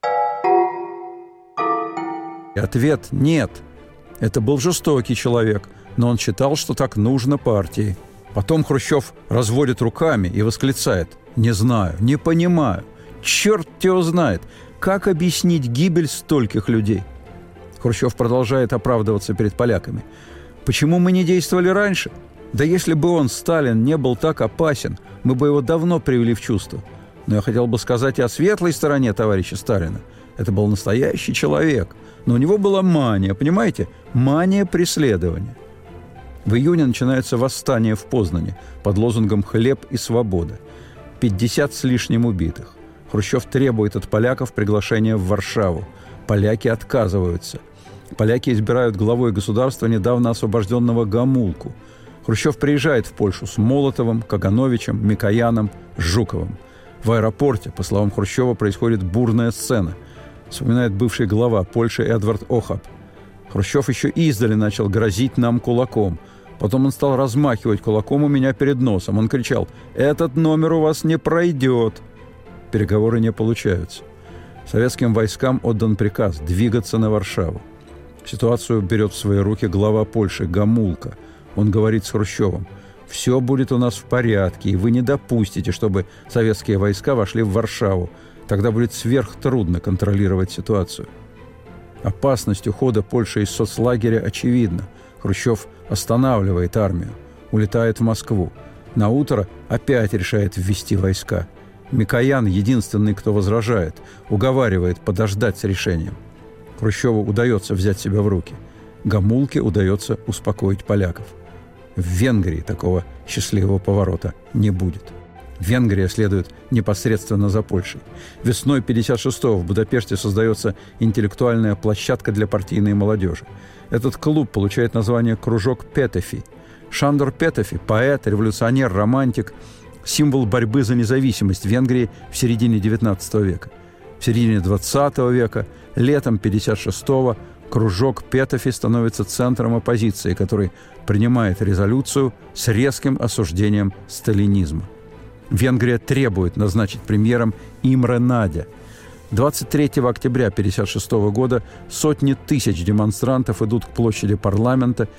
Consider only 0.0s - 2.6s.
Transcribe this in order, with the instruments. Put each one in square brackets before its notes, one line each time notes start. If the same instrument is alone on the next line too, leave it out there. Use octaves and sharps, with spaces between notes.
[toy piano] B4 D5 F5 G#5 E6
F4 G4 F#5 A5 A#5
E4 G#4 A4 F5 A5 D6
E4 G5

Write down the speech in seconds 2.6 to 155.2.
ответ– нет. Это был жестокий человек, но он считал, что так нужно партии. Потом Хрущев разводит руками и восклицает «Не знаю, не понимаю, черт его знает, как объяснить гибель стольких людей?» Хрущев продолжает оправдываться перед поляками. «Почему мы не действовали раньше? Да если бы он, Сталин, не был так опасен, мы бы его давно привели в чувство. Но я хотел бы сказать и о светлой стороне товарища Сталина. Это был настоящий человек. Но у него была мания, понимаете? Мания преследования. В июне начинается восстание в Познане под лозунгом «Хлеб и свобода». 50 с лишним убитых. Хрущев требует от поляков приглашения в Варшаву. Поляки отказываются. Поляки избирают главой государства недавно освобожденного Гамулку– Хрущев приезжает в Польшу с Молотовым, Кагановичем, Микояном, Жуковым. В аэропорте, по словам Хрущева, происходит бурная сцена. Вспоминает бывший глава Польши Эдвард Охаб. Хрущев еще издали начал грозить нам кулаком. Потом он стал размахивать кулаком у меня перед носом. Он кричал «Этот номер у вас не пройдет!» Переговоры не получаются. Советским войскам отдан приказ двигаться на Варшаву. Ситуацию берет в свои руки глава Польши Гамулка– он говорит с Хрущевым, «Все будет у нас в порядке, и вы не допустите, чтобы советские войска вошли в Варшаву. Тогда будет сверхтрудно контролировать ситуацию». Опасность ухода Польши из соцлагеря очевидна. Хрущев останавливает армию, улетает в Москву. На утро опять решает ввести войска. Микоян единственный, кто возражает, уговаривает подождать с решением. Хрущеву удается взять себя в руки. Гамулке удается успокоить поляков– в Венгрии такого счастливого поворота не будет. Венгрия следует непосредственно за Польшей. Весной 56-го в Будапеште создается интеллектуальная площадка для партийной молодежи. Этот клуб получает название «Кружок Петефи». Шандор Петефи– поэт, революционер, романтик, символ борьбы за независимость Венгрии в середине XIX века. В середине XX века, летом 56-го, кружок Петофи становится центром оппозиции, который принимает резолюцию с резким осуждением сталинизма. Венгрия требует назначить премьером Имре Надя. 23 октября 1956 года сотни тысяч демонстрантов идут к площади парламента